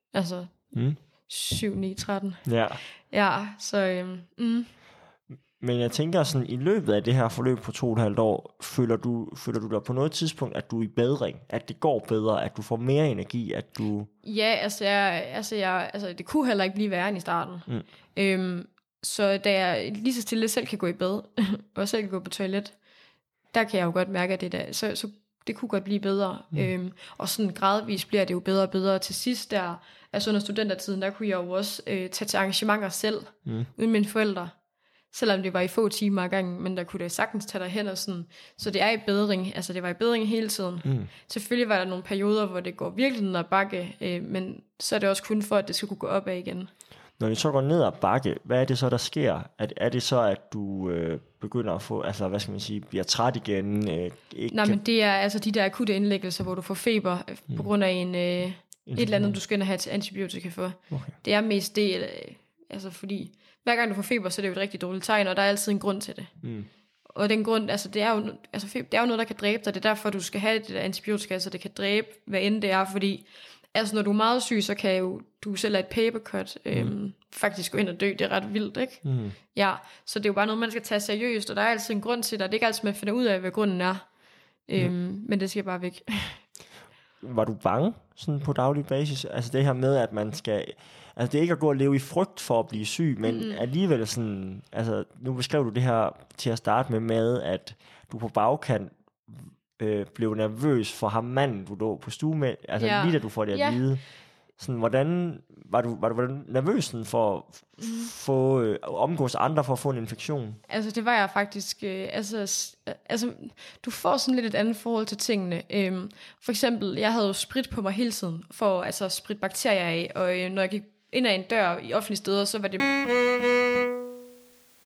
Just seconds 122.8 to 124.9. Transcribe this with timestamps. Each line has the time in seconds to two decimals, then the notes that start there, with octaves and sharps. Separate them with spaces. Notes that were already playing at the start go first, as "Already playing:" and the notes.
Already playing: C#4
123.07 B3
123.41 B3